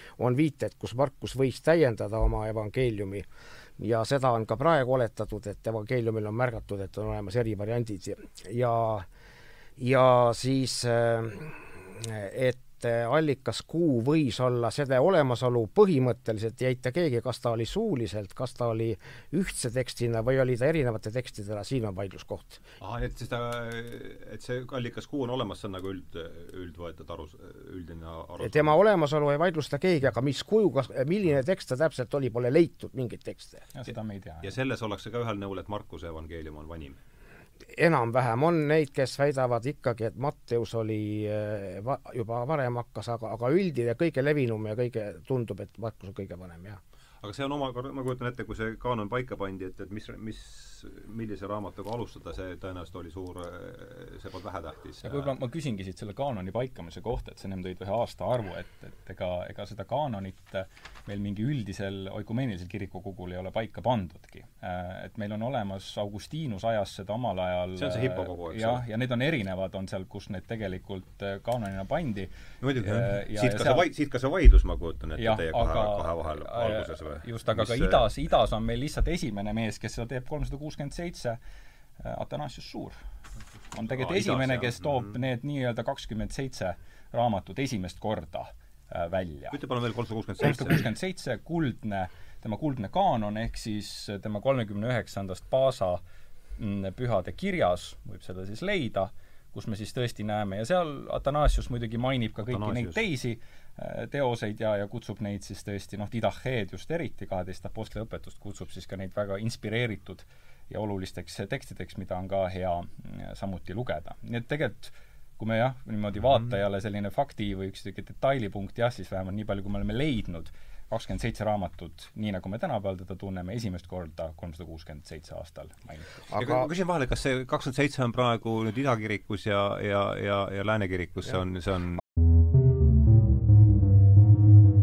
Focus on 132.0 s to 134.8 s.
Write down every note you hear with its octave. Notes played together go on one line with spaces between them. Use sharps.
E2
C3
D2
A2
C2
G#2
C2
G2
G#2
G#2
G#2
G2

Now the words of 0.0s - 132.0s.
on viited, kus Markus võis täiendada oma evangeeliumi ja seda on ka praegu oletatud, et evangeeliumil on märgatud, et on olemas eri variandid ja ja siis, eh, et allikas kuu võis olla selle olemasolu põhimõtteliselt ei eita keegi, kas ta oli suuliselt, kas ta oli ühtse tekstina või oli ta erinevate tekstidena, siin on vaidluskoht. ahah, et seda, et see allikas kuu on olemas, see on nagu üld, üldvõetud aru, üldine aru. tema olemasolu ei vaidlusta keegi, aga mis kuju, kas, milline tekst ta täpselt oli, pole leitud mingeid tekste. seda me ei tea. ja selles ollakse ka ühel nõul, et Markuse evangeelium on vanim enam-vähem on neid, kes väidavad ikkagi, et Matteus oli eh, va-, juba varem hakkas, aga, aga üldine, kõige levinum ja kõige, tundub, et Markus on kõige vanem, jah. Aga see on omakorda, ma kujutan ette, kui see kaanon paika pandi, et, et mis, mis millise raamatuga alustada, see tõenäoliselt oli suur, see polnud vähetähtis. võib-olla ma küsingi siit selle kaanoni paikamise kohta, et sa ennem tõid ühe aastaarvu, et, et ega, ega seda kaanonit meil mingi üldisel oikumeenilisel kirikukogul ei ole paika pandudki. Et meil on olemas Augustiinus ajas seda omal ajal see on see hippokogu, eks ole? jah, ja need on erinevad, on seal, kus need tegelikult kaanonina pandi. muidugi, siit ka see vai-, siit ka see vaidlus, ma kujutan ette, teie kahe, kahe vahel alguses või? Just, aga mis, ka idas, idas on meil lihtsalt esimene mees, kes seda teeb kolmsada kuuskümmend seitse, Atanasius Suur on tegelikult esimene, kes toob mm -hmm. need nii-öelda kakskümmend seitse raamatut esimest korda äh, välja. ütle palun veel kolmsada kuuskümmend seitse. kolmsada kuuskümmend seitse, kuldne, tema kuldne kaanon, ehk siis tema kolmekümne üheksandast Paasa mm, pühade kirjas, võib seda siis leida, kus me siis tõesti näeme ja seal Atanasius muidugi mainib ka kõiki Atanasius. neid teisi teoseid ja, ja kutsub neid siis tõesti noh, Didacheed just eriti, kaheteist apostli õpetust, kutsub siis ka neid väga inspireeritud äh, ja olulisteks tekstideks, mida on ka hea mm, samuti lugeda. nii et tegelikult kui me jah, niimoodi mhm. vaatajale selline fakti või üks niisugune detailipunkt jah, siis vähemalt nii palju, kui me oleme leidnud, kakskümmend seitse raamatut, nii nagu me tänapäeval teda tunneme, esimest korda kolmsada kuuskümmend seitse aastal mainitud. aga ma küsin vahele, kas see kakskümmend seitse on praegu nüüd idakirikus ja, ja, ja, ja lääne kirikus, see on, see on